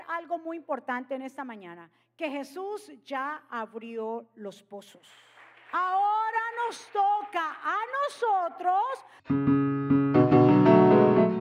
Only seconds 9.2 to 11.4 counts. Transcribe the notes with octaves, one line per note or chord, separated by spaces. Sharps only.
C#3
C#3
C#3
B2 D3
B2 D3
D3 F#3
F#3 A3
G#3 B3
F#3 A3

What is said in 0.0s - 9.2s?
algo muy importante en esta mañana, que Jesús ya abrió los pozos. Ahora nos toca a nosotros